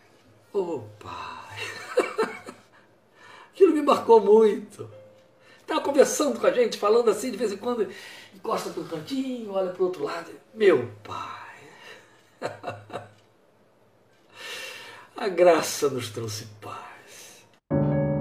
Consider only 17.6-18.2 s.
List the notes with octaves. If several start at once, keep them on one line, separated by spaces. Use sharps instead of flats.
E1 D2 D3 C#5
C#5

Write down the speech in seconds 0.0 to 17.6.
Ô oh, pai. Marcou muito. Estava conversando com a gente, falando assim, de vez em quando, encosta para um cantinho, olha para o outro lado. Meu pai. a graça nos trouxe paz.